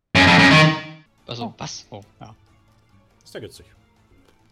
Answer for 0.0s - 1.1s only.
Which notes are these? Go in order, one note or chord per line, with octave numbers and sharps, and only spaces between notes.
F#2
F2
F#2
D#3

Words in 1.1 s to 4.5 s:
Also, Oh. was? Oh, ja. Ist ja günstig.